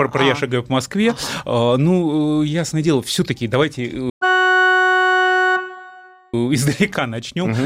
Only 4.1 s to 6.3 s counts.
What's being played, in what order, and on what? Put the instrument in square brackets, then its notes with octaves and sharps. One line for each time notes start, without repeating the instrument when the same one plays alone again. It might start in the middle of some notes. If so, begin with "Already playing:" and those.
[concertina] F#4 F#6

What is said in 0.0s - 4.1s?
про, про «Я А. шагаю по Москве». А, ну, э, ясное дело, все-таки давайте э,